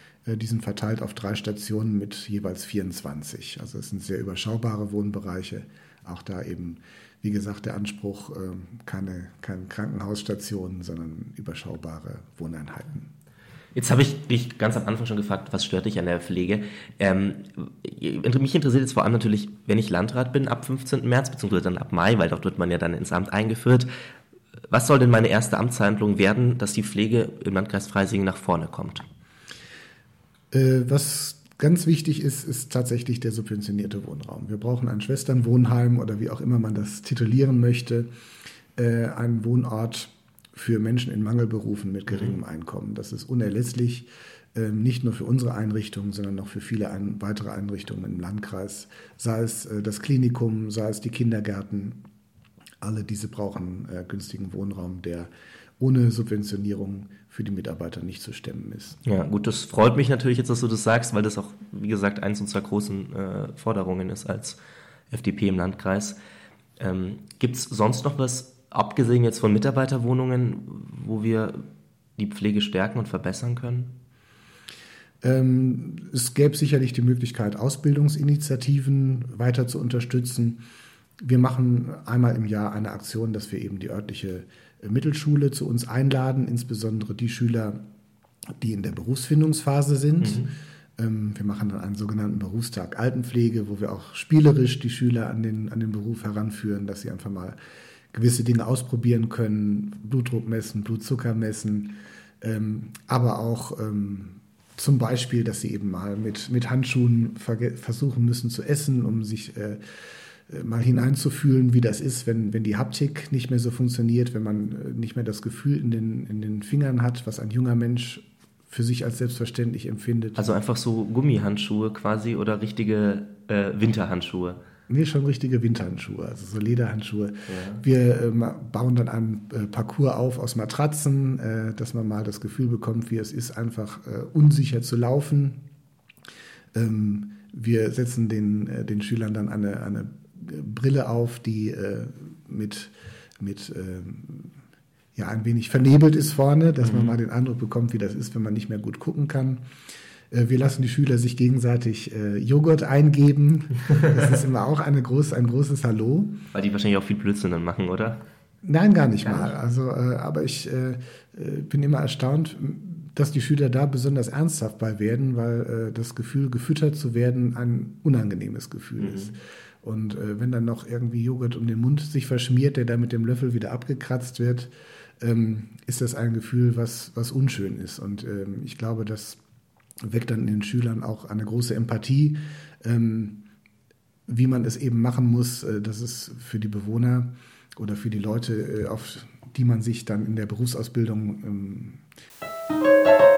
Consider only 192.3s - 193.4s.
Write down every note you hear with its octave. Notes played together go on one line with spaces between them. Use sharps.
E5
D#4
C5 C#5
C#5 E5 F5 A5
C5 C#5 A#5